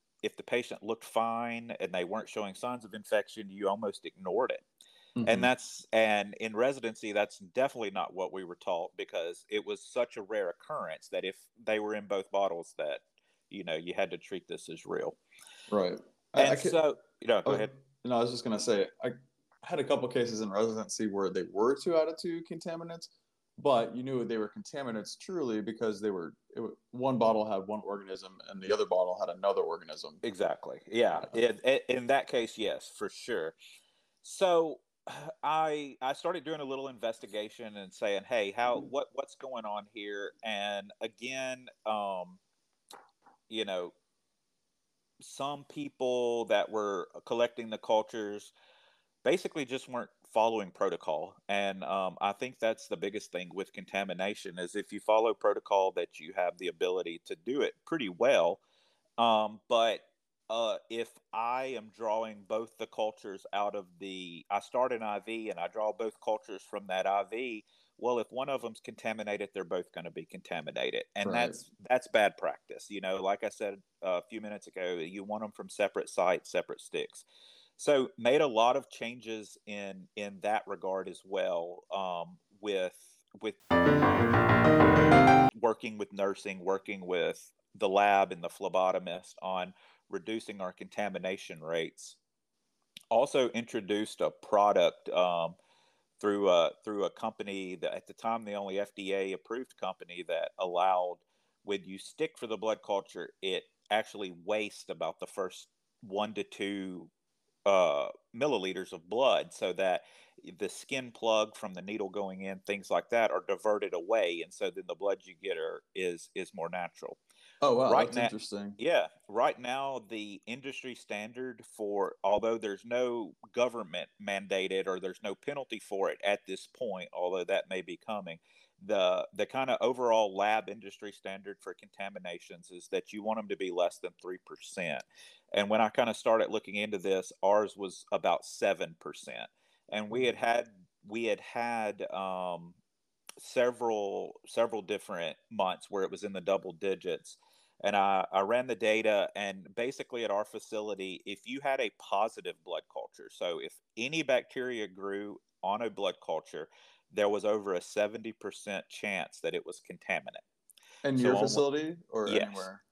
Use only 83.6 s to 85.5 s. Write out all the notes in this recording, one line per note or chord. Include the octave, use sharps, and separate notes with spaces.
F2 D5
D3
G1
A#2
A#1
A#1
D#3 D#5
F1
D#3
C3 F5
G5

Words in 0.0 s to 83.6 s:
if the patient looked fine and they weren't showing signs of infection, you almost ignored it. Mm-hmm. And that's and in residency, that's definitely not what we were taught because it was such a rare occurrence that if they were in both bottles, that you know you had to treat this as real. Right. And I, I so you know, go oh, ahead. Know, I was just gonna say I had a couple cases in residency where they were two out of two contaminants, but you knew they were contaminants truly because they were it, one bottle had one organism and the other bottle had another organism. Exactly. Yeah. In, in that case, yes, for sure. So I I started doing a little investigation and saying, hey, how what what's going on here? And again, um, you know, some people that were collecting the cultures basically just weren't following protocol. And um, i think that's the biggest thing with contamination is if you follow protocol that you have the ability to do it pretty well. Um, but uh, if i am drawing both the cultures out of the i start an iv and i draw both cultures from that iv well if one of them's contaminated they're both going to be contaminated. And right. that's that's bad practice. You know like i said a few minutes ago you want them from separate sites separate sticks so made a lot of changes in in that regard as well um, with with